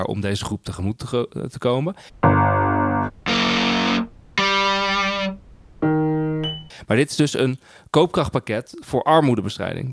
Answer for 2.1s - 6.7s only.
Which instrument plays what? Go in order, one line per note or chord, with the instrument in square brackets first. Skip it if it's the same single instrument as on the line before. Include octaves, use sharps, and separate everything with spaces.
[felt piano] G1
[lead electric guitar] F#2 A#3
G3
[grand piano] D#3
F#7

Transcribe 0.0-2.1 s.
om deze groep tegemoet te komen.